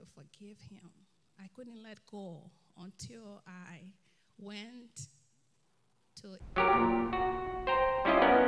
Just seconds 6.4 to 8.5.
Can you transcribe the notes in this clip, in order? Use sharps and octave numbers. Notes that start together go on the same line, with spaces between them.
F#3 G4 A#4
A#2
F#4
C5 G5 A#5
G3 C#4 E4 F4 D#5
B3 C#4 A#4 F#5